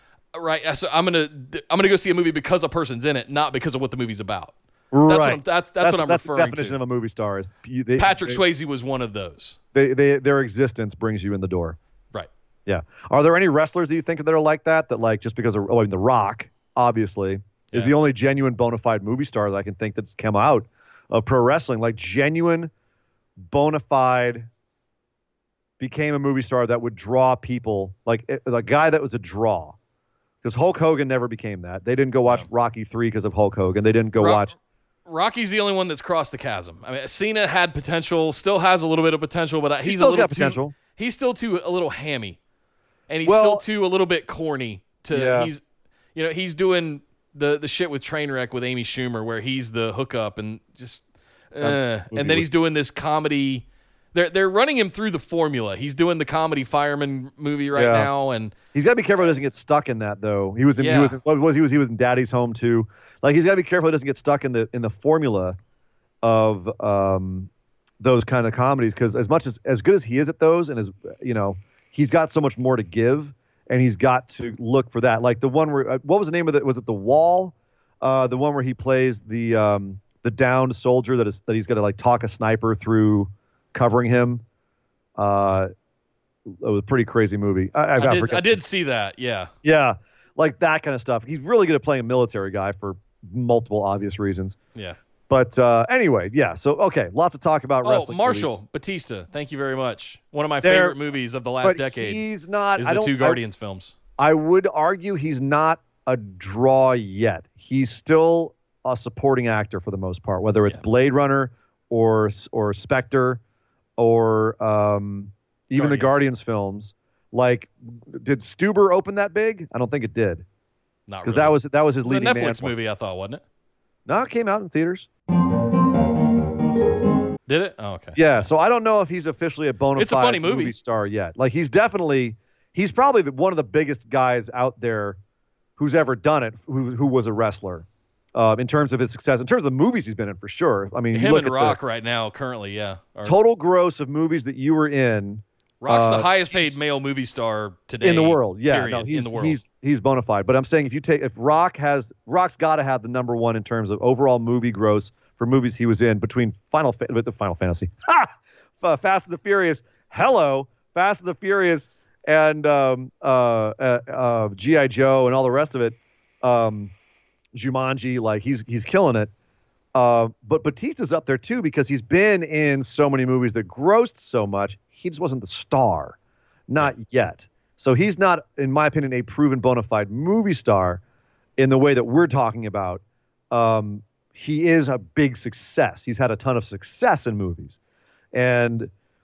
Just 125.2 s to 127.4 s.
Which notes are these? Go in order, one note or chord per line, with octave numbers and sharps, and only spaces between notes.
F3 C4
A#2
F3 C4
D#2 F5
D#3 A#3
D#2
D#3 A#3
A#4
D#2 G#4
D#3 G#3 C4